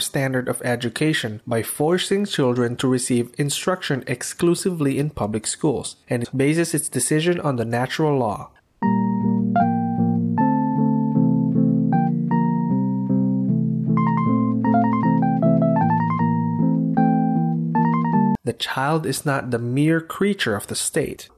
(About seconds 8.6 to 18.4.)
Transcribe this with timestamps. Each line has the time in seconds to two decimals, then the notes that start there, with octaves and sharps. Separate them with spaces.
8.82 A#2 G3 A#3 A#5
9.21 A#2 G3 A#3
9.56 F5
9.59 A2 F3 A#3 G5
9.98 A2 F3 A#3
10.38 D3 A3 C4 A5
10.75 D3 A3 C4
11.15 C3 E3 A3 C4
11.54 C3 E3 A3 C4
11.93 D3 F3 A#3 G5
12.31 D3 F3 A#3 A#5
12.70 C3 G3 C4
13.09 C3 G3 C4
13.48 C3 E3 A3
13.86 C3 E3 A3
13.97 C6
14.07 A#5
14.17 C6
14.26 A#2 A3 C4
14.64 A#2 A3 C4 A#5
14.74 F5
14.84 A#5
14.93 C6
15.02 C3 E3 A3 C4 A#5
15.22 G5
15.42 C3 E3 A3 C4 E5
15.62 E5
15.76 A5
15.81 A2 E3 A#3 G5
15.90 A5
16.00 A#5
16.10 C6
16.19 A2 E3 A#3 A#5
16.59 E3 A3 C4
16.97 E3 A3 C4 G5
17.35 E3 A#3
17.75 E3 A#3 A5
17.85 A#5
17.94 C6
18.05 A#5
18.13 D3 G3 A#3 A5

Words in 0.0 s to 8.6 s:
standard of education by forcing children to receive instruction exclusively in public schools, and it bases its decision on the natural law.